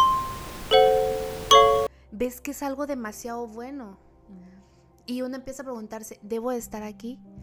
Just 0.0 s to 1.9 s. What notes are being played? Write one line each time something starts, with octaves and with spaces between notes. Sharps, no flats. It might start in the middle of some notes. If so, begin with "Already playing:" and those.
Already playing: C6
A4 C5 F#5
A4 C#5 F5 C#6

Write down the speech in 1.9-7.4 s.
ves que es algo demasiado bueno. Y uno empieza a preguntarse, ¿debo de estar aquí?